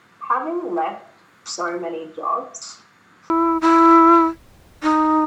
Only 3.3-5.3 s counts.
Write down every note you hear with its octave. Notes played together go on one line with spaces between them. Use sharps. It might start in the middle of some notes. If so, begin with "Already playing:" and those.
Already playing: E4
E4
D#4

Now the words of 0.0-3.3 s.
having left so many jobs,